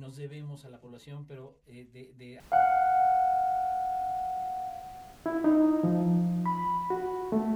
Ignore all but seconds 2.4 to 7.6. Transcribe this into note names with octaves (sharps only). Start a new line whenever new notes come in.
F5 F#5
E4
D#4
F3
B5
F#4
A3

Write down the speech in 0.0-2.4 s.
nos debemos a la población, pero eh, de,